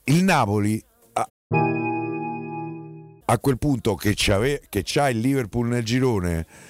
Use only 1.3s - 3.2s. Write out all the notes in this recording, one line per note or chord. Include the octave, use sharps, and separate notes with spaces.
A#2 D#3 E4 G4 G#5 D#7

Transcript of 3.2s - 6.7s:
a quel punto che, c'ave- che c'ha il Liverpool nel girone